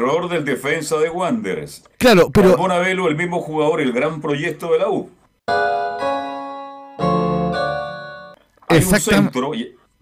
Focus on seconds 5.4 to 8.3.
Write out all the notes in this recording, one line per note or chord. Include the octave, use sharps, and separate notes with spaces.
G#4 B4 D5 F5 F#5 G#5
C#4 C#5 G#5 B5
D2 F3 C#5 C6 C#6
C#5 D5 F#5 D6